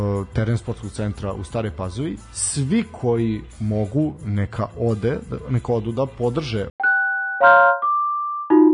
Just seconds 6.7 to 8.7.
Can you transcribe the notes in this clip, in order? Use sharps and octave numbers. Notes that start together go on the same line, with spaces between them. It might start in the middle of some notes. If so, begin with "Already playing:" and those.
G5 F#6
C#5 F5 A#5 C6 F6 G6
D6
D#4 F4 F#4